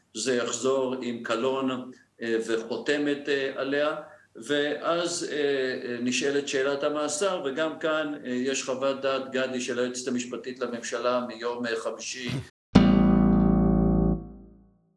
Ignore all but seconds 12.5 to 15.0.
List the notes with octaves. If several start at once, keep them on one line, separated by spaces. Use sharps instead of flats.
A1 G3 B3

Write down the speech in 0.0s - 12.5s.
זה יחזור עם קלון אה, וחותמת אה, עליה, ואז נשאלת שאלת המאסר, וגם כאן יש חוות דעת גדי של היועצת המשפטית לממשלה מיום חמישי